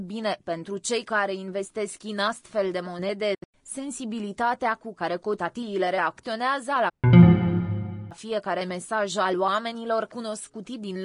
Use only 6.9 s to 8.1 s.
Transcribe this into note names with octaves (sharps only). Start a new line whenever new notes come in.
B2
F3
G#2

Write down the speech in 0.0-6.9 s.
bine pentru cei care investesc în astfel de monede, sensibilitatea cu care cotatiile reacționează la